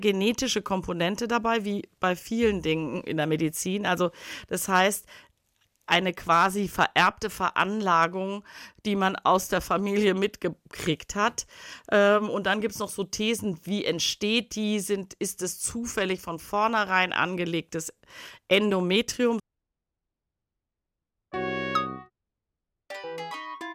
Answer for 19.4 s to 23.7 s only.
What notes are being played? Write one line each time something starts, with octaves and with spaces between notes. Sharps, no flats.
C2 F#4 C#5
D#6
G4 B4 D5
E3
G#4 E5
D#4 D#5 B5 C#6
E4 F4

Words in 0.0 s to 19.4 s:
genetische Komponente dabei, wie bei vielen Dingen in der Medizin. Also das heißt, eine quasi vererbte Veranlagung, die man aus der Familie mitgekriegt hat. Ähm, und dann gibt's noch so Thesen, wie entsteht die? Sind, ist es zufällig von vornherein angelegtes Endometrium,